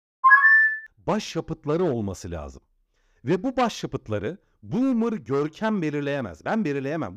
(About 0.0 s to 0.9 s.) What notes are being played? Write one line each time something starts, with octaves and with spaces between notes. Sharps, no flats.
C6
G#6
C#6
A6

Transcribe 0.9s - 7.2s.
başyapıtları olması lazım. Ve bu başyapıtları boomer görkem belirleyemez. Ben belirleyemem.